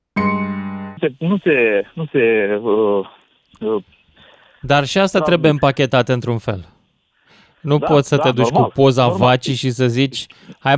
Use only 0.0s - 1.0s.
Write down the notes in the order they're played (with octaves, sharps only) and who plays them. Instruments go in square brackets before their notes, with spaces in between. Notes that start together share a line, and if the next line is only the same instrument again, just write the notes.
[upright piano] G2 G#3 C6 C#7